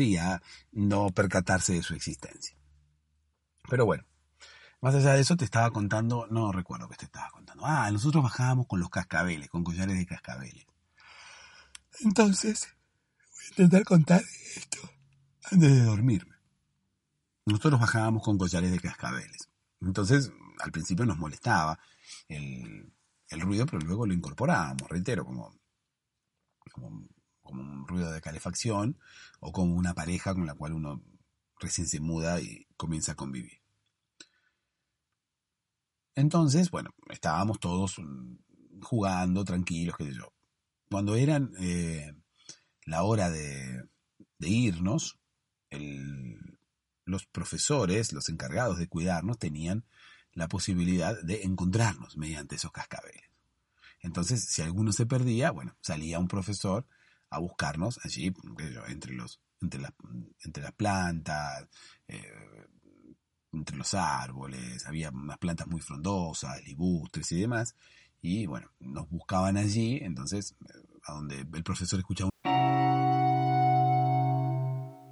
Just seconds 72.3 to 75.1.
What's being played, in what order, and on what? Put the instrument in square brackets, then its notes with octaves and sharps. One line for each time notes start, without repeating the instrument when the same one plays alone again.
[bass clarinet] C3 [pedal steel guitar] C#4 E4 A#5 [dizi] F#5